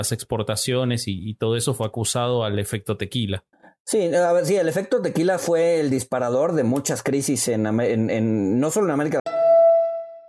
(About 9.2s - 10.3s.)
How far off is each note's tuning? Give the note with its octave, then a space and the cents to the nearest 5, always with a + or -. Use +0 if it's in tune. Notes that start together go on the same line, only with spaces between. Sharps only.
E5 +15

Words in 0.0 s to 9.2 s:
las exportaciones y, y todo eso fue acusado al efecto tequila. Sí, a ver, sí, el efecto tequila fue el disparador de muchas crisis en, en, no solo en América